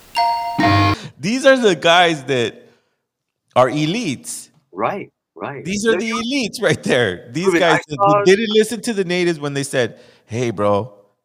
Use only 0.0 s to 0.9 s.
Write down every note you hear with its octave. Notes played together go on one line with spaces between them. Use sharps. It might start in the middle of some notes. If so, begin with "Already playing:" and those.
F5 A#5 F7
G2 D#4 F5 A#6